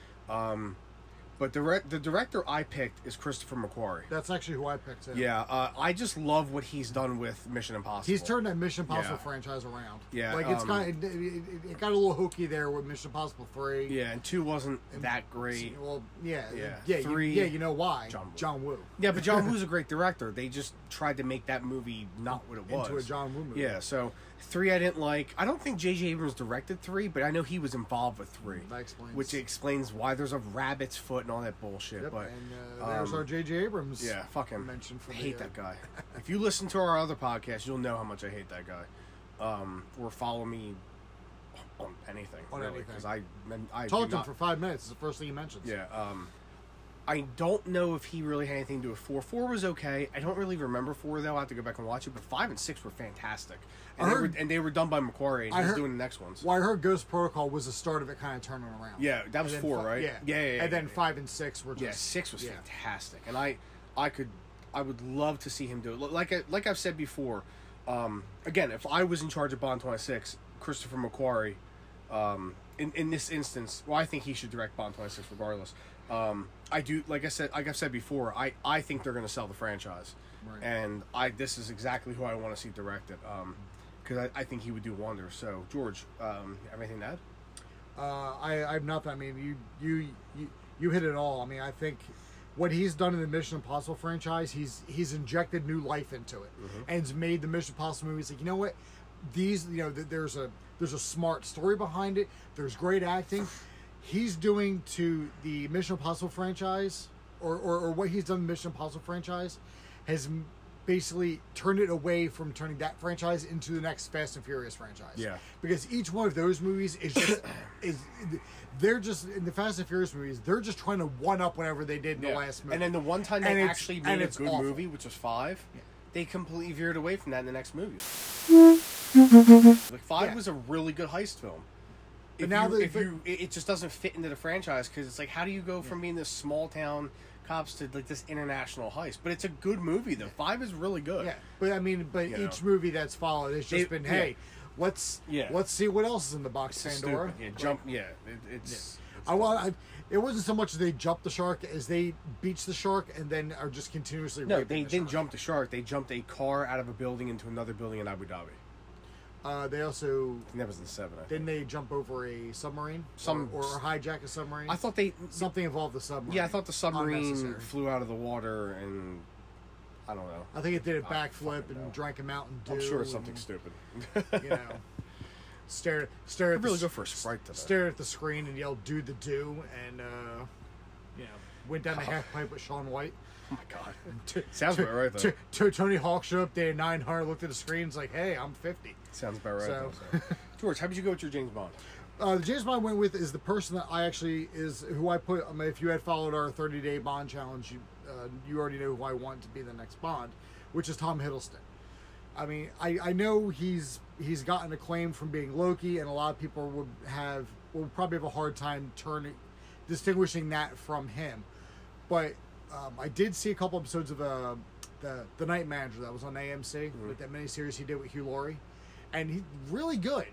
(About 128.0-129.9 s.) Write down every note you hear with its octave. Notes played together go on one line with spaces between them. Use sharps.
E4
C4
A#3
A#3
A#3